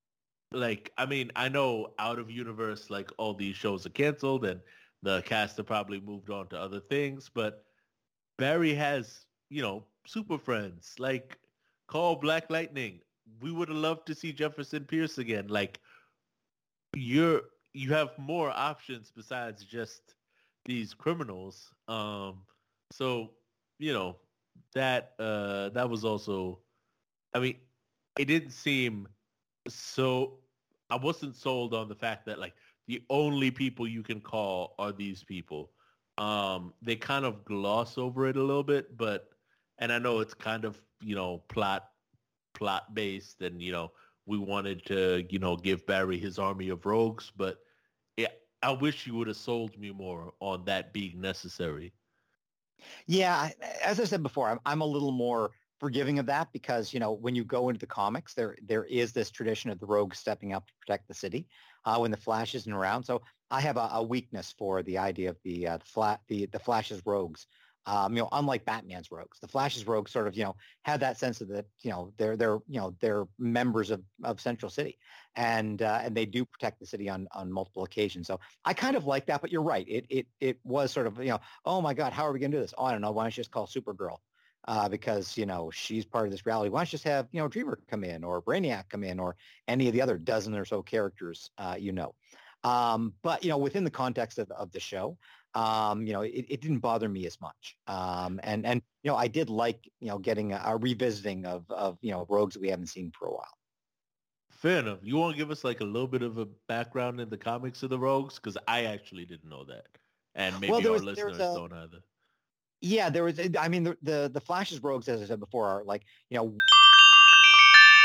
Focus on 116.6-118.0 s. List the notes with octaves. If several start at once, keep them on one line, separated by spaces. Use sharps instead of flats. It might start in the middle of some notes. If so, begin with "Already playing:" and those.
Already playing: G6
G7
D6
G7
G6
F7
D6 F7
E7
G6
D7
D6
C#7
G6 A6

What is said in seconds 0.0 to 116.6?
like I mean I know out of universe like all these shows are canceled and the cast have probably moved on to other things, but Barry has you know super friends like call Black Lightning. We would have loved to see Jefferson Pierce again. Like you're you have more options besides just these criminals. Um, so you know that uh, that was also. I mean, it didn't seem so I wasn't sold on the fact that like the only people you can call are these people. Um, they kind of gloss over it a little bit, but and I know it's kind of you know plot plot based, and you know we wanted to you know give Barry his army of rogues, but yeah, I wish you would have sold me more on that being necessary. Yeah, as I said before, I'm, I'm a little more forgiving of that because you know when you go into the comics, there there is this tradition of the rogue stepping up to protect the city uh, when the Flash isn't around. So I have a, a weakness for the idea of the uh, the flat the the Flash's rogues. Um, you know, unlike Batman's rogues, the Flash's rogues sort of, you know, have that sense of that, you know, they're they're you know they're members of, of Central City, and uh, and they do protect the city on on multiple occasions. So I kind of like that, but you're right. It it it was sort of you know, oh my God, how are we going to do this? Oh, I don't know. Why don't you just call Supergirl? Uh, because you know she's part of this reality. Why don't you just have you know Dreamer come in or Brainiac come in or any of the other dozen or so characters uh, you know? Um, but you know within the context of, of the show, um, you know, it, it, didn't bother me as much. Um, and, and, you know, I did like, you know, getting a, a, revisiting of, of, you know, rogues that we haven't seen for a while. Fair enough. You want to give us like a little bit of a background in the comics of the rogues? Because I actually didn't know that. And maybe well, our was, listeners a, don't either. Yeah, there was. I mean, the, the the Flash's rogues, as I said before, are like you know